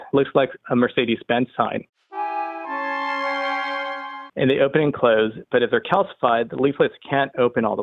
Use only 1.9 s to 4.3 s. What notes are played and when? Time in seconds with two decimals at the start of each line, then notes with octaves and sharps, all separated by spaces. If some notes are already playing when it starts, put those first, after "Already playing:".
2.13 E4 G4 G#5
2.66 C#4 A5 C6
3.24 G5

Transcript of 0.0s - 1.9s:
Looks like a Mercedes-Benz sign.